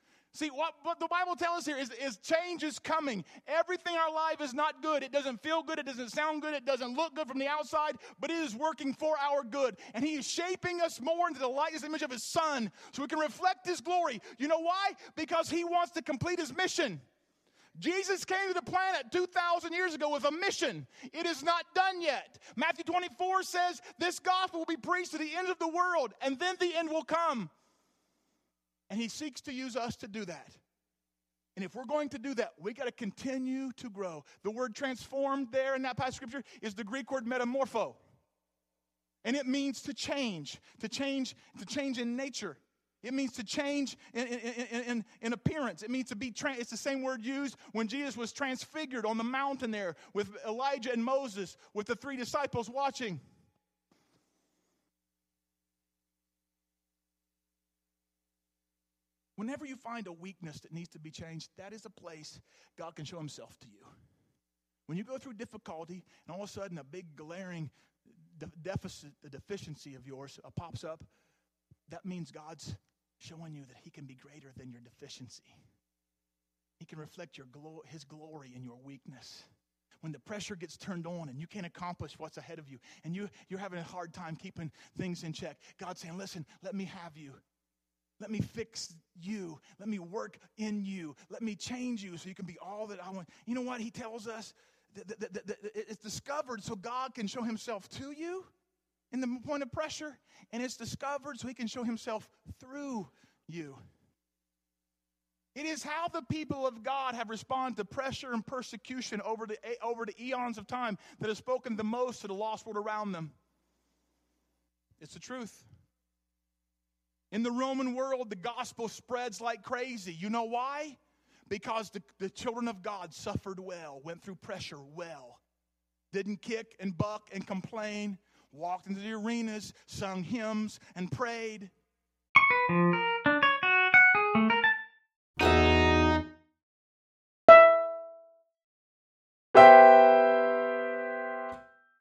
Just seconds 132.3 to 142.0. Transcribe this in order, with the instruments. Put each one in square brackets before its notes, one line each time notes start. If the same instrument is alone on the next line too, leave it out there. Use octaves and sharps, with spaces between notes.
[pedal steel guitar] C#6
B4
F3
A#4
D4
C#5
F#4
F#5
G#4
A3
A#4
A5
[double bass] E2 [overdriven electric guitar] D#4 [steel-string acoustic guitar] F#4 G#4 E5
[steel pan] E5
[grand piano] B3 G4 C5 E5 G5